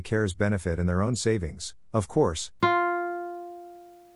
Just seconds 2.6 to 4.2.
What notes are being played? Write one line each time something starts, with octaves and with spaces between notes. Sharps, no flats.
F4